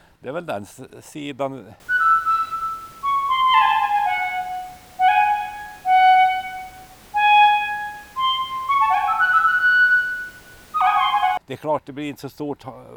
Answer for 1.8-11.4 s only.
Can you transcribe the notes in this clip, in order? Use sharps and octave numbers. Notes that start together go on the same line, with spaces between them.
F#6
E6
E6
C#6
C6
C6
A5
G#5
A5
G#5
G#5
F#5
F#5
G#5
F#5
G#5
C6
C#6
A5
F#5
G#5
E6
F#6
E6
F#6
F#6
D#6
F#5
G#5
C#6
C6
G#5
F#5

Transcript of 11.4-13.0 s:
Det är klart det blir inte så stort eh,